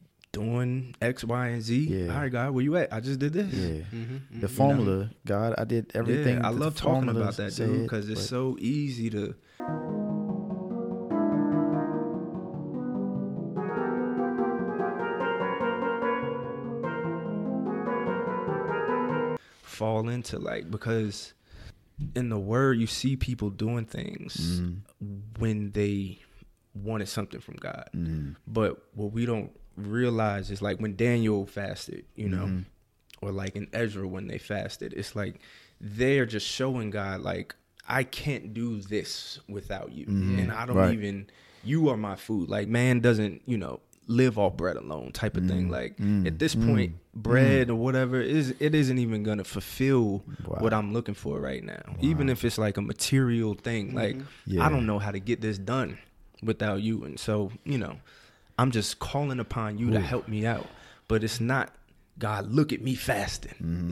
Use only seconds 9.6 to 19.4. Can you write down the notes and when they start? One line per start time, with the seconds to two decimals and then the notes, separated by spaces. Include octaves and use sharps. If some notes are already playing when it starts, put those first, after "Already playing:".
Already playing: B3 D#4 F4
9.68 D#3
9.89 G#3
10.09 D#3
10.29 F#3
10.50 F#3
10.70 A#3
10.91 F#3
11.10 G#3 D4 E4
11.32 D#3 D4
11.52 D#3 D4 E4
11.72 D#3 D#4 F4
11.94 A#3
12.14 F#3
12.34 F#3
12.54 D3
12.74 B3
12.95 G3
13.15 C#3
13.36 E3
13.56 F#3 F#4 G#4
13.69 A#4
13.76 B3 G4 A4
13.97 B3
14.17 B3 F4 G4
14.38 A#3 F4 G4
14.59 F#3
14.68 G#4
14.79 F#3 F4 G4
14.99 F#3 G#4 A#4
15.20 C#4 A#4 C5
15.40 F#3 B4 C#5
15.61 A#3 A#4 C5
15.82 C#4 A#4 C5
16.02 A#3 B4 C#5
16.23 C#3
16.43 C#3
16.64 A#3
16.83 E3 A#4 C5
17.04 E3
17.25 G#3
17.45 C4
17.66 A#3 F#4 G#4
17.86 A#3 B4 C#5
18.06 F#3 A#4 C5
18.27 F#3 A4 B4
18.47 D#3 G4 A4
18.68 F#3 G#4 A#4
18.88 B3 A4 B4
19.09 D#3 A#4 C5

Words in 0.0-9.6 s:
doing X, Y, and Z. Yeah. All right, God, where you at? I just did this. Yeah. The formula, God, I did everything. Yeah, I love talking about that, said, dude, because it's but- so easy to